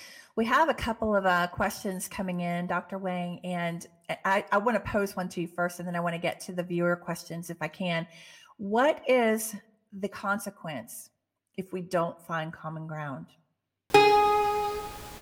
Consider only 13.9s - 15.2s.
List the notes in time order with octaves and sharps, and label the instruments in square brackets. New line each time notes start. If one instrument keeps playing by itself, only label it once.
[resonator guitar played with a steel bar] G#4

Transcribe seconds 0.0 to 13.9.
We have a couple of uh, questions coming in, Dr. Wang, and I, I want to pose one to you first, and then I want to get to the viewer questions if I can. What is the consequence if we don't find common ground?